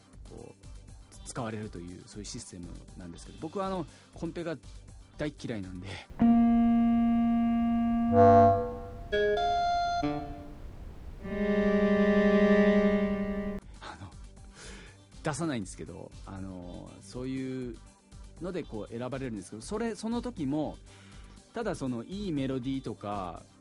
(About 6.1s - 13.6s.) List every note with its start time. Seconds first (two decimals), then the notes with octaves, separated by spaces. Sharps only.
6.21 A#3
8.11 G2
9.12 G#3
9.37 F5
10.03 D3
11.24 G3 G#3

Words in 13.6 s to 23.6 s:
あの出さないんですけどあのそういうのでこう選ばれるんですけどそれその時もただそのいいメロディーとか